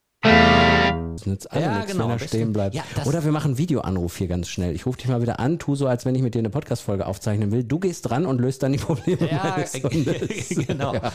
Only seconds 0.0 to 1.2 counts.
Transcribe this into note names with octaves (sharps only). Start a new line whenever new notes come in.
E2 C3 G3 A3 F5 B5